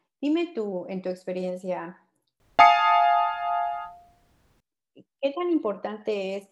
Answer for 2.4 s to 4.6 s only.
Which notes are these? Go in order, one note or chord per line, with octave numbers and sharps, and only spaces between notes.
F5 G#5 A5 D#6 C7 C#7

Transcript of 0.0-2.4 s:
dime tú, en tu experiencia,